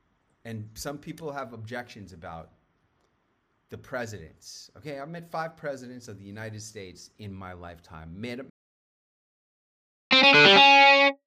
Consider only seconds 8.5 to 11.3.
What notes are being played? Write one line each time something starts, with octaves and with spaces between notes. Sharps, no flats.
C4
C#4
D3
G3
C#4